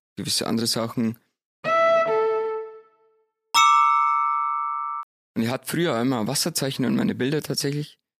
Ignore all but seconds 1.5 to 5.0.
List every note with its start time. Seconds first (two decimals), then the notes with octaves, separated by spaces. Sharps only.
1.64 E5
2.09 A4
3.55 A#5 D6 E6 C#7 E7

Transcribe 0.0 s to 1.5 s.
gewisse andere Sachen.